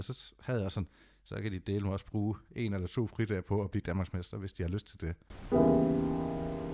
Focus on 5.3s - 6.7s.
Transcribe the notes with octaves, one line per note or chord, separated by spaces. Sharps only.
D#2 C#3 E3 G3 B3